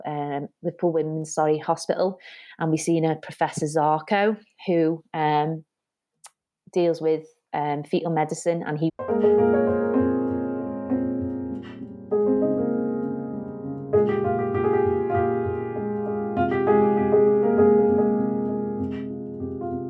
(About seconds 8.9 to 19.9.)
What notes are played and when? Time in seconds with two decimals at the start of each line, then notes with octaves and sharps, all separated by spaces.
8.99 C5
9.08 G#3 A#3 A#4
9.23 G#3 G#4
9.38 A#2 A#3 A#4
9.53 C#5
9.67 A#2 C5
9.80 A#4
9.94 C4 C5
9.99 A#2
10.30 A#2
10.60 G#3
10.90 A#2 C4 C5
11.20 A#2
11.50 G3
11.81 G3
12.11 G3 G#3 G#4
12.26 C4 C5
12.42 C#3 D#4 D#5
12.57 A#3 A#4
12.72 C#3
13.02 C#3
13.33 G3
13.63 C#3
13.93 A#2 G#3 G#4
14.09 G4
14.24 A#2 F4
14.39 G4
14.54 A#2 G4
14.64 G#4
14.73 G4
14.85 A#2
15.10 F4
15.15 A#2 G4
15.45 A#2
15.76 G#3
16.06 G#3
16.36 C3 F4
16.51 G4
16.67 F3 G#3 G#4
16.81 G4
16.97 C3 G4
17.12 G#3 G#4
17.27 F3 G4
17.43 A#3 A#4
17.58 C3 G#3 G#4
17.78 A#3 A#4
17.88 C3
17.98 G#3 G#4
18.18 C3
18.49 G#3
18.79 C3
19.10 F3
19.40 C3 G4
19.61 F4
19.71 C3